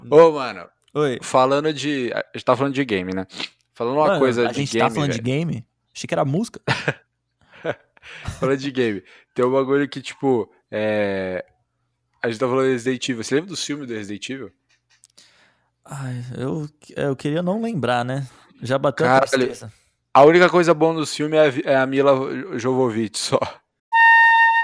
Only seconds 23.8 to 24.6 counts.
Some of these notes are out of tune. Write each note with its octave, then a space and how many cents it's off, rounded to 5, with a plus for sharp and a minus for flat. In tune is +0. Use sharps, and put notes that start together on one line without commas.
A#5 -30